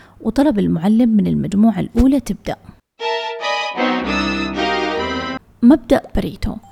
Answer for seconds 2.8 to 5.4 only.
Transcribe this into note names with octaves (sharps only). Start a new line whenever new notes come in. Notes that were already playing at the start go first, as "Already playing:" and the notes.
A#4 E5 A5
D5 D#5 G#5 B5 D#6
F#3 B3 C4 D#4
C2 D#3 D4 E4 D#6 E6
D#4 F#4 G4 A#4 D#5 F5
E2 C4 B5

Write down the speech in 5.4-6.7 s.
مبدأ بريتو